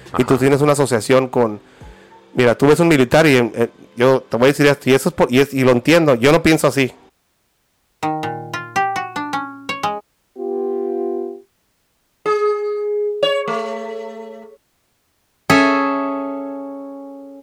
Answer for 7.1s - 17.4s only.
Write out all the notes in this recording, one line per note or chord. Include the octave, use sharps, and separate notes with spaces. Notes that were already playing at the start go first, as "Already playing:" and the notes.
D#3
A#2
F4
G4
F#4
D4
C#4
C#5
G#3
B3 F4 G4
G#4
C#5
A3
C#4 G#4 A4 E5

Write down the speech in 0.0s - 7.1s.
y tú tienes una asociación con mira tú ves un militar y eh, yo te voy a decir esto y eso es por- y, es- y lo entiendo yo no pienso así